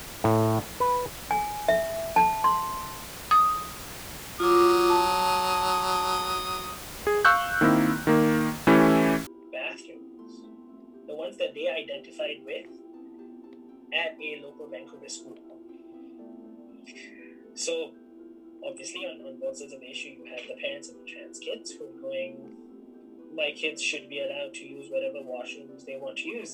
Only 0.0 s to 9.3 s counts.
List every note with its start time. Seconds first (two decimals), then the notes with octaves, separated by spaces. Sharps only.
0.24 A2
0.80 B4
1.31 G#5
1.68 E5
2.16 A5
2.44 C6
3.31 D#6
4.40 F#3 F4 D6 D#6
4.90 A5
7.07 G#4
7.25 F5 C#6 E6 F#6 G6
7.61 D#3 A#3 C4 E4
8.07 D#3 A#3
8.67 E3 A3 C#4 E4 G4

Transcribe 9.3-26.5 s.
bathrooms, the ones that they identified with, at a local Vancouver school. So obviously on, on both sides of the issue you have the parents of the trans kids who are going my kids should be allowed to use whatever washrooms they want to use.